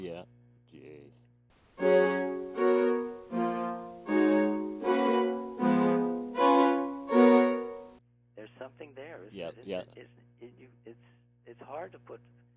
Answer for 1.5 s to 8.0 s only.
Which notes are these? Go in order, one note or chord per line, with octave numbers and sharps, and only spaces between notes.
F#3 C#4 G#4 C#5
B3 F#4 A#4 C#5
F3 A#3 F4
G#3 D#4 F#4 C#5
A#3 C#4 F#4 B4
F3 G#3 B3
C#4 F4 B4
B3 F#4 A#4 C#5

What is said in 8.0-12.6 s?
There's something there. Isn't it? It's, yeah. It's, it, you, it's it's hard to put